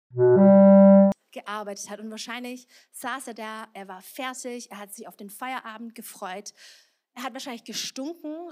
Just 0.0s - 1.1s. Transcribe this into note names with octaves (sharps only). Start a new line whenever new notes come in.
B2
G3